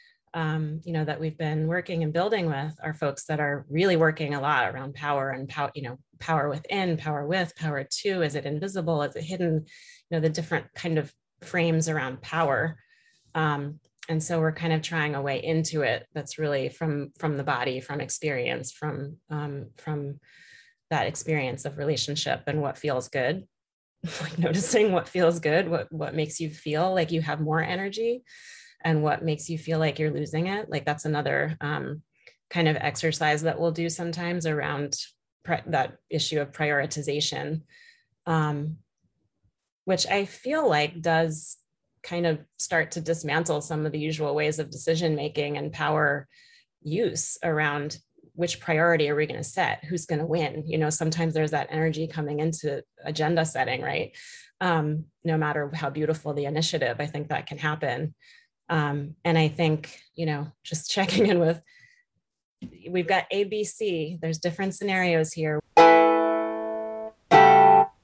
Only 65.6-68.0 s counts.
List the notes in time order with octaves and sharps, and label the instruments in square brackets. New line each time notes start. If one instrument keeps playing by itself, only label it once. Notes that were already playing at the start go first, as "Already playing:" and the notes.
[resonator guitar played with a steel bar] A3 E4 B4 G#5
C#3 G3 A3 F#4 G4 A4